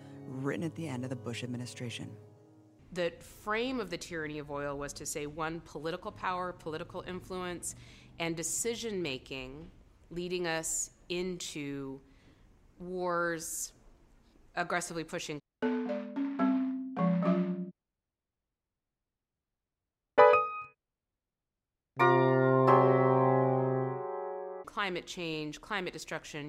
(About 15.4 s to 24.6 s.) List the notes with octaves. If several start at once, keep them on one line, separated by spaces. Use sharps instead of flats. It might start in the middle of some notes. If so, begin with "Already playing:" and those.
B3 A4
G#3 D5
C#4
G3 C4
F3 G#3
F#3 C#4 F4 E5
A4 B4 D5 G#5 B5 D#6
D#6 D#7
C3 F4 A#5 D6
F#3 G#3 G4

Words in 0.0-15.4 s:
written at the end of the Bush administration the frame of the tyranny of oil was to say one political power, political influence, and decision making leading us into wars, aggressively pushing